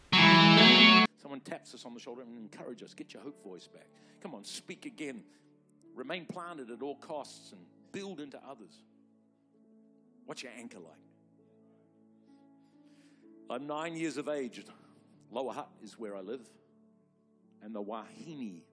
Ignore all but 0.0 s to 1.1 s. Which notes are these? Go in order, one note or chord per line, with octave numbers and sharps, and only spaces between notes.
F#3
E3 G#3
F#3
G#3
F#3 A3
B3
A3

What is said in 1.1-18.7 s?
Someone taps us on the shoulder and encourages us. Get your hope voice back. Come on, speak again. Remain planted at all costs and build into others. What's your anchor like? I'm nine years of age. Lower Hutt is where I live. And the Wahine